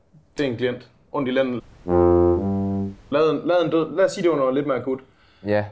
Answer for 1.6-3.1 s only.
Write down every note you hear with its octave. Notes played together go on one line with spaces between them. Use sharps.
F2
G2